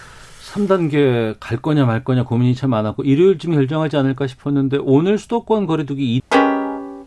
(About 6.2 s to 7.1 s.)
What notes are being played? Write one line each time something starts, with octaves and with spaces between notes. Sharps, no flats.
G#3 C#4 G4 G#4 A#4 B4